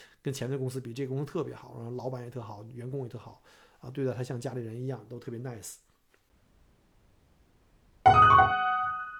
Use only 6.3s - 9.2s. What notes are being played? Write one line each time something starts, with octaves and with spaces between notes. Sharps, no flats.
F#5
D#6
F#6
C#6
F#5